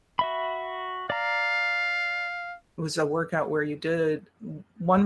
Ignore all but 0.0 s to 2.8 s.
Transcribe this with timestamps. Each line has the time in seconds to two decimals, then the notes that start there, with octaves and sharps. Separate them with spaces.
0.19 F#4 E5 B5
1.10 D5 F5 A#5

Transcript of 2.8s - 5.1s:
was a workout where you did one